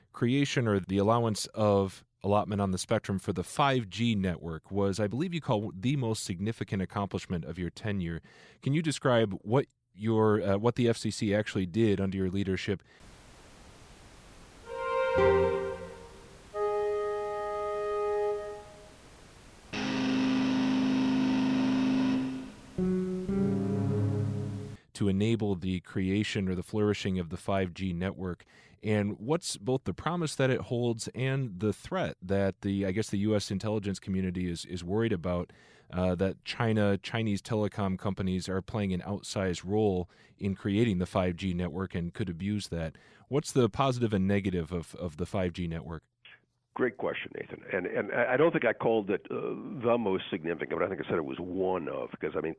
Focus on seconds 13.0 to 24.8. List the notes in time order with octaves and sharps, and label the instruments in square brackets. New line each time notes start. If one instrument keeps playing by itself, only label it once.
[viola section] A#4 C5
[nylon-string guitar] F2 G4
[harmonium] G#4 D#5
[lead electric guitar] G#2 C3
[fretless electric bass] F#3
[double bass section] G#2 C#3 [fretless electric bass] G3